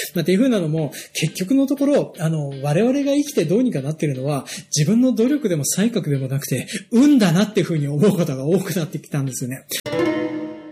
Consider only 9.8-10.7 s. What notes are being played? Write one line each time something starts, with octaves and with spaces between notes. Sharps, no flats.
D4
E3
F4
D#4